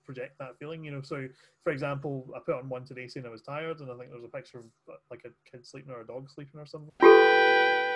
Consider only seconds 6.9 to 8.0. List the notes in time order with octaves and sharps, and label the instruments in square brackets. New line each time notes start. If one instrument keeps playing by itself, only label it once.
[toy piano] F4 G4 A4 [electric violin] B4 G5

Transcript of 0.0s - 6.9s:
project that feeling. You know, so for example, I put on one today saying I was tired, and I think there was a picture of like a kid sleeping or a dog sleeping or something.